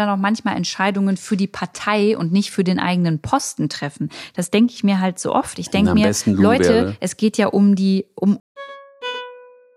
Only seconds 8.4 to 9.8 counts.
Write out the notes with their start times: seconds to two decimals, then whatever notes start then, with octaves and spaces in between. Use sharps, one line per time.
8.57 C#5
9.02 B4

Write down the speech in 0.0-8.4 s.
dann auch manchmal Entscheidungen für die Partei und nicht für den eigenen Posten treffen. Das denke ich mir halt so oft. Ich denke mir, Leute, es geht ja um die, um